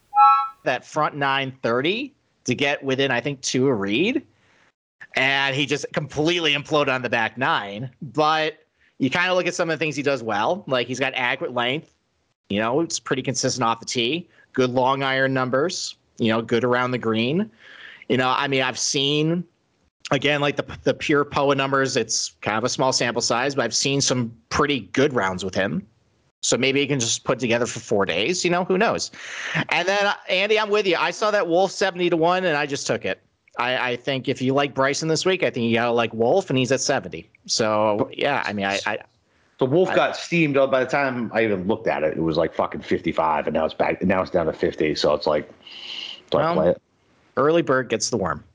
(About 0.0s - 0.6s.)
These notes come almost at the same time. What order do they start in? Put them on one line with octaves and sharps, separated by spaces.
G#5 E6 C#6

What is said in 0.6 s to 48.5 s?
that front nine thirty to get within, I think, two a read. And he just completely imploded on the back nine. But you kind of look at some of the things he does well. Like he's got adequate length. You know, it's pretty consistent off the tee. Good long iron numbers. You know, good around the green. You know, I mean, I've seen again like the the pure POA numbers. It's kind of a small sample size, but I've seen some pretty good rounds with him. So maybe he can just put together for four days. You know, who knows? And then uh, Andy, I'm with you. I saw that Wolff seventy to one, and I just took it. I, I think if you like Bryson this week, I think you gotta like Wolff, and he's at seventy. So yeah, I mean, I, I So Wolff got steamed up by the time I even looked at it. It was like fucking 55, and now it's back. Now it's down to 50. So it's like, do I Well, play it? early bird gets the worm.